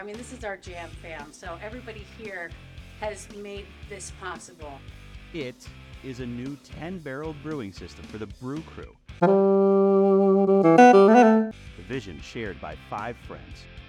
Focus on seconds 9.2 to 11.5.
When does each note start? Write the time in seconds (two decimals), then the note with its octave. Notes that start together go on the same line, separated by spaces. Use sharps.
9.22 F3
9.27 G3
10.47 G3
10.63 E3
10.78 B3
10.93 G3
11.08 A3
11.15 B3
11.23 A3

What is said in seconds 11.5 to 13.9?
the vision shared by five friends,